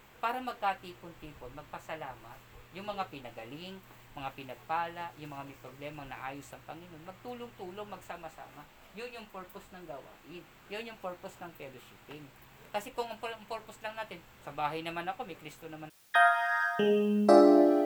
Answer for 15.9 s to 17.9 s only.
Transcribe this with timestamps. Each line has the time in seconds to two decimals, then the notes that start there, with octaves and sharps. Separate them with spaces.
16.14 F5 A#5 D#6 G6 G#6 A#6
16.79 G#3
17.28 D4 F4 G#4 D5 E5 G5